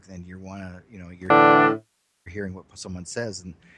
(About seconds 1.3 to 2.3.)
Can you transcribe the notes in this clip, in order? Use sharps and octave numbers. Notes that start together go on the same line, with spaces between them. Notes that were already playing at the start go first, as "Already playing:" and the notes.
Already playing: A2 D3 E3 D4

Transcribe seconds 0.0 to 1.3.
and you want to, you know, you're